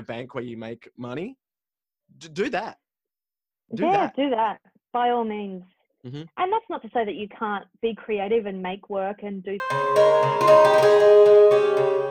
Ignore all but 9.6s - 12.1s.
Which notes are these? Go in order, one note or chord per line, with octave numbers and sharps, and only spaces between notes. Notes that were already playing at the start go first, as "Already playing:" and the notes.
Already playing: C5
C#3
G#3 A#4
C#3
F4
C#3 D#4
G4
G#3 A#4
G#4
G#3
G#3
C#4 G4
C#3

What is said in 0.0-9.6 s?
a bank where you make money, d- do that. Do yeah, that. do that by all means. Mhm. And that's not to say that you can't be creative and make work and do